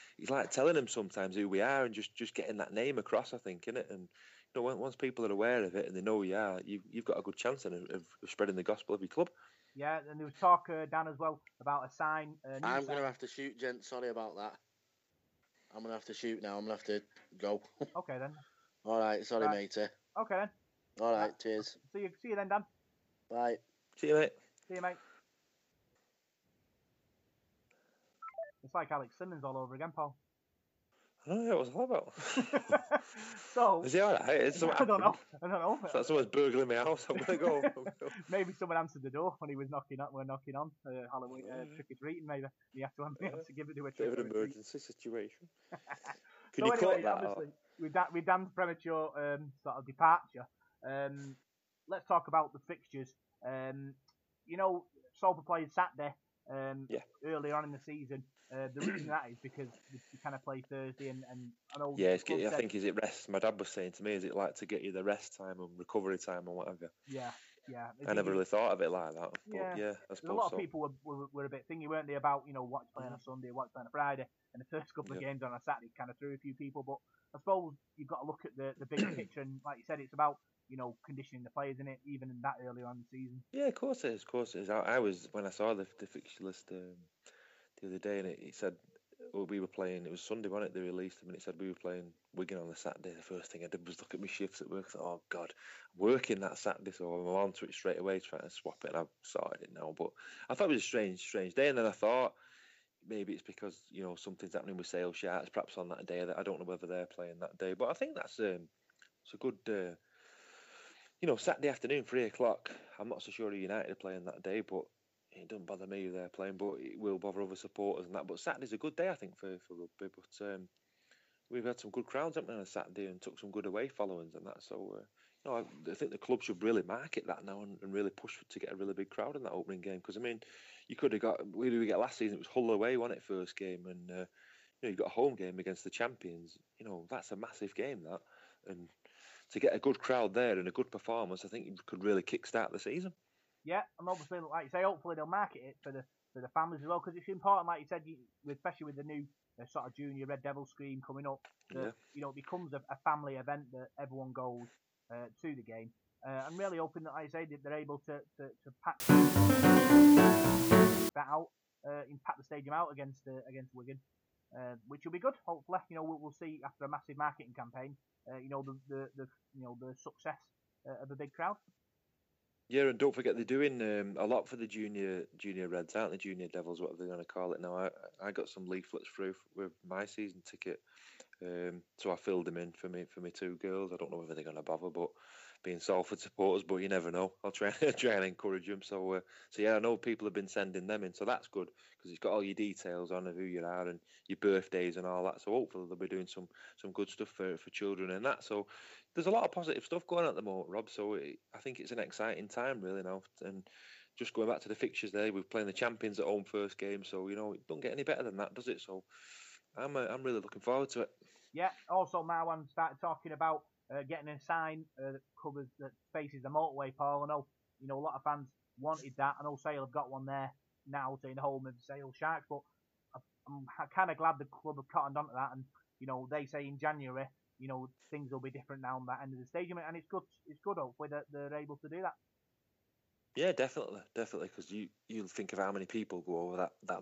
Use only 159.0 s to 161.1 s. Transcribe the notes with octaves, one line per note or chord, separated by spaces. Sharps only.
D3 F#3 B3
G2
C4
D3 F#3 B3 C4
C4
B1 D4
A2 F#3 A3 E4
B1
A2 F#3 A3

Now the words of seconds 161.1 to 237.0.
that out, uh, and pack the stadium out against uh, against Wigan, uh, which will be good. Hopefully, you know we'll, we'll see after a massive marketing campaign, uh, you know the, the, the you know the success uh, of a big crowd. Yeah, and don't forget they're doing um, a lot for the junior junior Reds, aren't they? Junior Devils, whatever they're going to call it now. I I got some leaflets through with my season ticket, um, so I filled them in for me for my two girls. I don't know whether they're going to bother, but being Salford supporters, but you never know. I'll try try and encourage them. So uh, so yeah, I know people have been sending them in, so that's good because it's got all your details on of who you are and your birthdays and all that. So hopefully they'll be doing some some good stuff for for children and that. So there's a lot of positive stuff going on at the moment, Rob. So it, I think it's an exciting time really now. And just going back to the fixtures there, we're playing the champions at home first game, so you know it don't get any better than that, does it? So I'm uh, I'm really looking forward to it. Yeah. Also, Marwan started talking about uh, getting a sign uh, that covers that faces the motorway. Paul, I know you know a lot of fans wanted that. I know Sale have got one there now saying home of Sale Sharks, but I'm kind of glad the club have cottoned onto that. And you know they say in January, you know things will be different now on that end of the stadium, and it's good. It's good hopefully that they're able to do that. Yeah, definitely, definitely, because you you think of how many people go over that, that